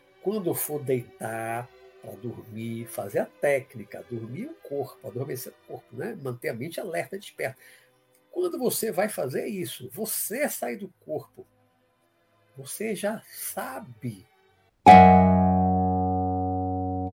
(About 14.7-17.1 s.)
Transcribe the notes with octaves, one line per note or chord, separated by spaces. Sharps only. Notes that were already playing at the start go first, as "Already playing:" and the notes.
F#2 D#5 E5 F#5 G#5